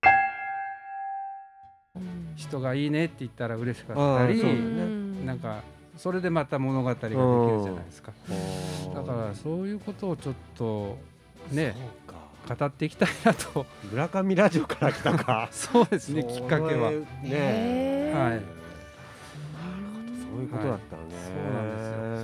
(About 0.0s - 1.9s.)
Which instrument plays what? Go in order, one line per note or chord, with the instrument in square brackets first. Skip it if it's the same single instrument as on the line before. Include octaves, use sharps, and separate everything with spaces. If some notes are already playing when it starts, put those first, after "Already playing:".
[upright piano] G5 G#6 C7 E7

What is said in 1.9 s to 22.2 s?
人がいいねって言ったら嬉しかったり、ね、なんかそれでまた物語ができるじゃないですか。だからそういうことをちょっとね語っていきたいなと。村上ラジオから来たか。そうですねきっかけは。ねはい。そういうことだったね、はい、そうなんですよ。